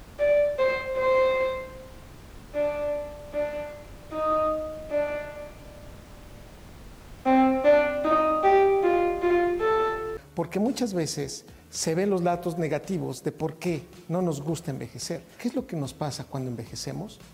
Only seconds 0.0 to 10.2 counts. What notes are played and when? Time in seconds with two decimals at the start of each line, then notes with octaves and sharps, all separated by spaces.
0.19 D5
0.59 C5
0.97 C5
2.55 D4
3.33 D4
4.12 D#4
4.90 D4
7.25 C4
7.64 D4
8.04 D#4
8.43 G4
8.83 F4
9.22 F4
9.61 A4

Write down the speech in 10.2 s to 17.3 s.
porque muchas veces se ven los datos negativos de por qué no nos gusta envejecer. ¿Qué es lo que nos pasa cuando envejecemos?